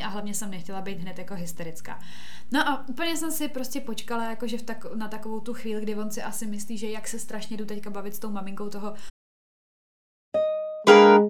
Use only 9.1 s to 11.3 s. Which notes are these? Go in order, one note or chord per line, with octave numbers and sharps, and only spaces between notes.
D#5
G#3 A#3 D4 G#4 A#4 B4 G5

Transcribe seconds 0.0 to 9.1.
a hlavně jsem nechtěla být hned jako hysterická. No a úplně jsem si prostě počkala jakože v tak, na takovou tu chvíli, kdy on si asi myslí, že jak se strašně jdu teďka bavit s tou maminkou toho,